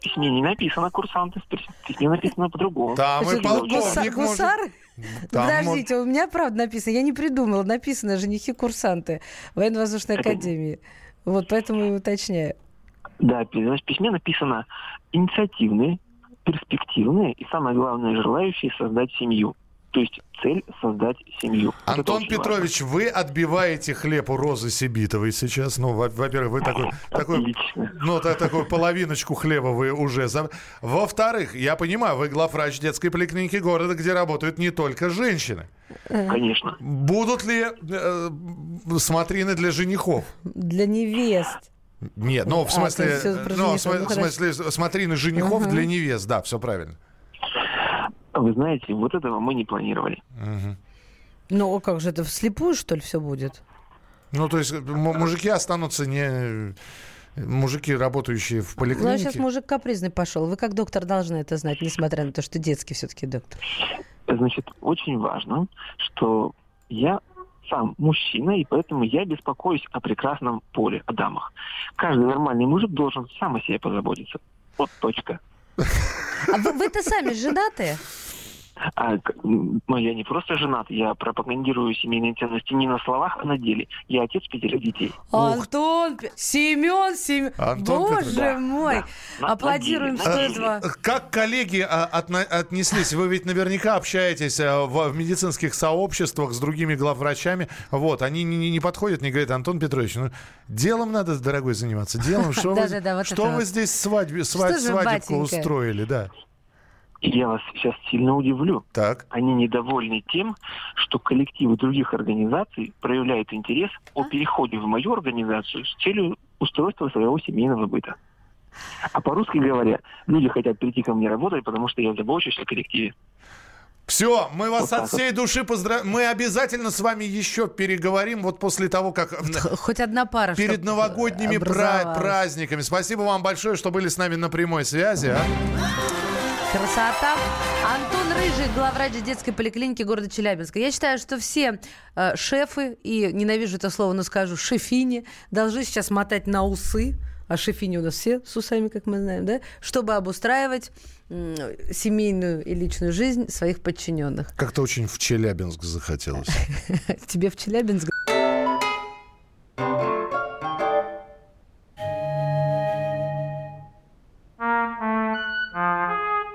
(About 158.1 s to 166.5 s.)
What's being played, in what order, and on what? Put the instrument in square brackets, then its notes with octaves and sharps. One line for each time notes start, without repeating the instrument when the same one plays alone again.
[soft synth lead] F#6
[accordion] C3 [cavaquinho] A4 E5 [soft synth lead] D5
[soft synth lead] B5
[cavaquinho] G#4
[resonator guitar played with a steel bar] C3 B3 C4 D4
F#3 A3 F4
C#5 F5
D#3 G5
G#3 E4 A4 D5 G5
[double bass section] G#2 D3 [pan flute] D#5 [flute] G#5
[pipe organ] A#3
A3
F#6
F3
G#4